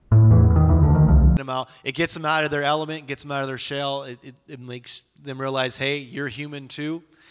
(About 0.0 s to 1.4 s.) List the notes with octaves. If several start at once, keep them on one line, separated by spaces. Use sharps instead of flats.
A2
E2 E3
E2
D#3
D2 E3
D3
D2
D#3
C2 F3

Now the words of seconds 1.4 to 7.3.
them out. It gets them out of their element, gets them out of their shell. It, it, it makes them realize, hey, you're human too.